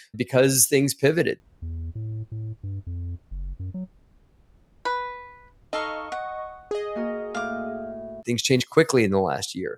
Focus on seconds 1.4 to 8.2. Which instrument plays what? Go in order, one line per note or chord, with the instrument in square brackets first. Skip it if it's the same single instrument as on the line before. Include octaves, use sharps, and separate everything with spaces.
[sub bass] E2
A2
A2
G2
F2
F#1
F#2
F#3
[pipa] B4
[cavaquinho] D#4 A4 F5 [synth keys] D#5 C#6
[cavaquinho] F#5
[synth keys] G#4 D#5
[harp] A#3 F#4 A#4
[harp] A2 [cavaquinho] F5 D6